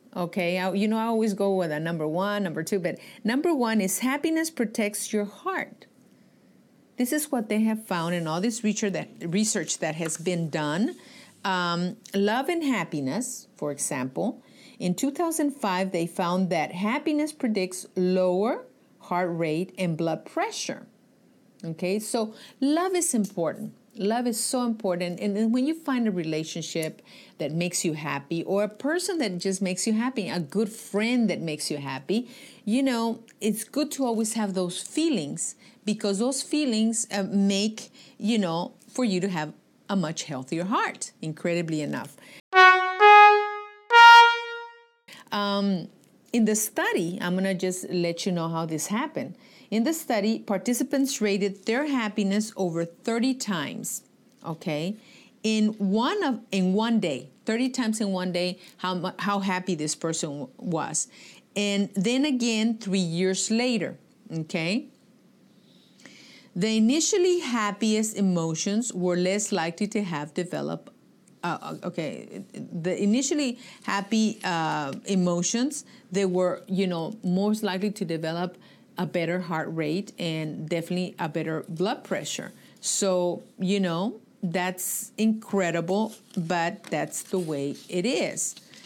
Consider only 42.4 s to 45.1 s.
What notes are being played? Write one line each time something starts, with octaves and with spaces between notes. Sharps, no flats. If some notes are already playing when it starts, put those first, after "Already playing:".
F#4
G#4
A#4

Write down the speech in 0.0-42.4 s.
Okay, I, you know, I always go with a number one, number two, but number one is happiness protects your heart. This is what they have found in all this research that, research that has been done. Um, love and happiness, for example, in 2005, they found that happiness predicts lower heart rate and blood pressure. Okay, so love is important. Love is so important. And when you find a relationship that makes you happy, or a person that just makes you happy, a good friend that makes you happy, you know, it's good to always have those feelings because those feelings uh, make, you know, for you to have a much healthier heart, incredibly enough.